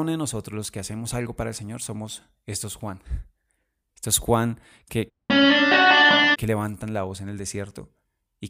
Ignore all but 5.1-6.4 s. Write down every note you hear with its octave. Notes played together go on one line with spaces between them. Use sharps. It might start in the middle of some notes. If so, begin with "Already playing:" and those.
C#4
D4
F#4
D4
D4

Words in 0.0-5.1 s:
uno de nosotros, los que hacemos algo para el Señor, somos estos Juan. Estos Juan que,